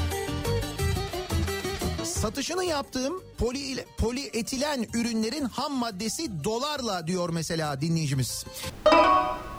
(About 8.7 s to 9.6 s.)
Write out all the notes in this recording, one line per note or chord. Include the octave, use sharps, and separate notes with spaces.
D#5
E4
D#5
F#4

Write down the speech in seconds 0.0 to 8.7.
Satışını yaptığım poli, polietilen ürünlerin ham maddesi dolarla diyor mesela dinleyicimiz.